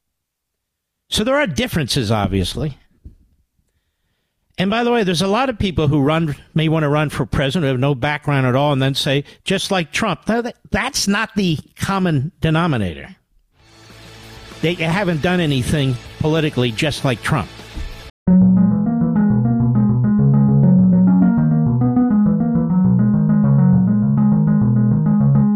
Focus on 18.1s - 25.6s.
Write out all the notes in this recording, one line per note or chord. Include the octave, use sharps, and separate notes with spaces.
F#3
A#2
G#3
E3
A#3
E3
G#3
B2
A#3
B2
G#3
B2
G#3
C#3
G#3
C#3
F#3
A#2
F#3
C#4
A#3
D#3
A#3
B2
B3
B3
G#3
E3
A#3
E3
F#3
B2
G#3
D#3
G#3
C#3
F#3
A#2
G#3
C#3
G#3
D#3
G#3
B2
G#3
D#3
G#3
C#3
G#3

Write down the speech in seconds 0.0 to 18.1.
So there are differences, obviously. And by the way, there's a lot of people who run may want to run for president who have no background at all, and then say just like Trump. That's not the common denominator. They haven't done anything politically just like Trump.